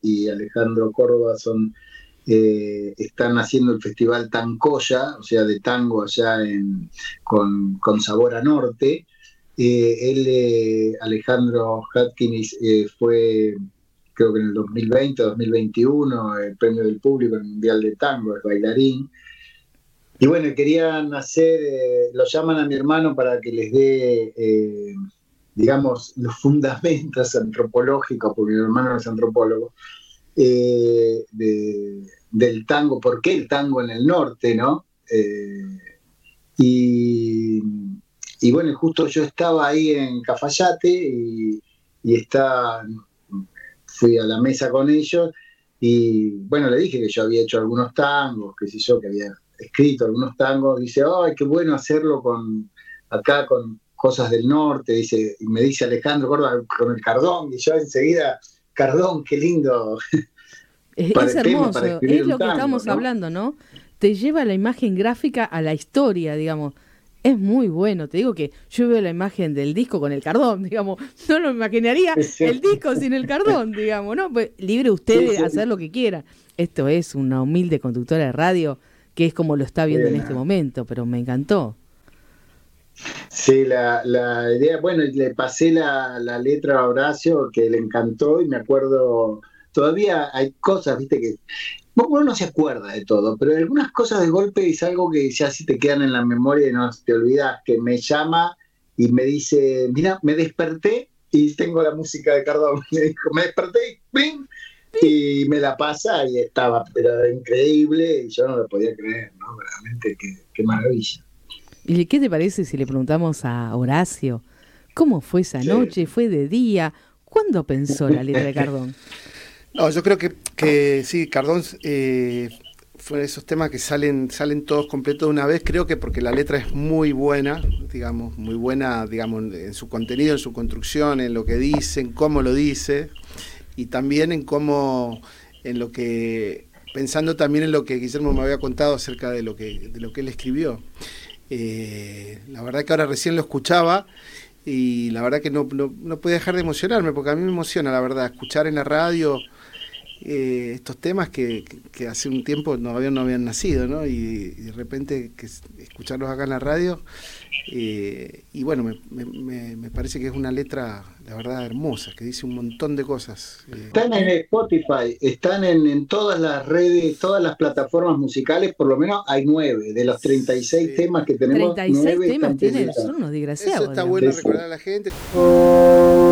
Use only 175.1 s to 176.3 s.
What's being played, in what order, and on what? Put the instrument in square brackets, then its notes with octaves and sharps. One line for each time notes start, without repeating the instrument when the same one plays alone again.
[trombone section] F3 C4 F4 C5